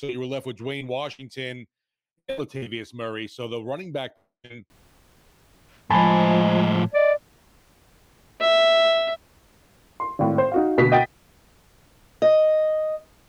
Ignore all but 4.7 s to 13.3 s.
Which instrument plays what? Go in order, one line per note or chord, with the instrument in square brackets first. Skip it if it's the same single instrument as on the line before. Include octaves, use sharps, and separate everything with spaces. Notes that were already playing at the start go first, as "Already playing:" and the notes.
[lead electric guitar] A2 C5 [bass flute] F3 [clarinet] G#3 [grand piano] G#5 A5 B5
[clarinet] D5 [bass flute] D#5
[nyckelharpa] E5
[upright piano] C6
G#1 A2
C5
D#4 F#4 F5
D2 B2 B6
D#5 F#5 G5 A6
[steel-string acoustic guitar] D#5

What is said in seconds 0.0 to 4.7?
So you were left with Dwayne Washington and Latavius Murray. So the running back,